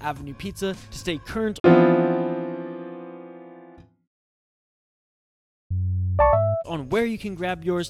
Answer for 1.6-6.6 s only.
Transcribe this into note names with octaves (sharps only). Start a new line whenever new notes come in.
E3 F3 B3 C4 D4 F4
F#2
B1 D5 A5 C#6
G#2 E5